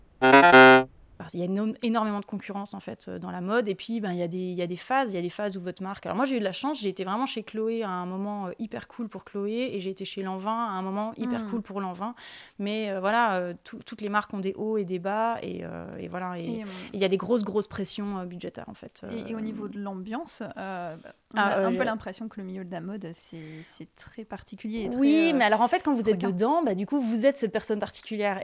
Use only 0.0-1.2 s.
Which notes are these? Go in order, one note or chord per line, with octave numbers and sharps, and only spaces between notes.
C3
C#3
F3
C3